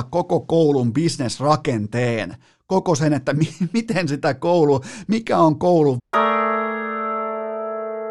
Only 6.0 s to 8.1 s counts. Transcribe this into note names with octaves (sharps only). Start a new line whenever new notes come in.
A3 G#4 A#4 D5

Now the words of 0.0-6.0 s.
koko koulun bisnesrakenteen, koko sen, että mi- miten sitä koulu, mikä on koulun